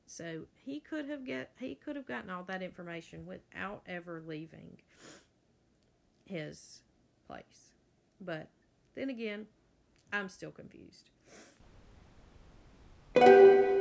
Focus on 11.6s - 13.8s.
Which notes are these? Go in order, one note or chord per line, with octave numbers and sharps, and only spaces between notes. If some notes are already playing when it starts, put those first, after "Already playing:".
G4 B4 F#5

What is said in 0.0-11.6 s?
So he could have get he could have gotten all that information without ever leaving his place. But then again, I'm still confused.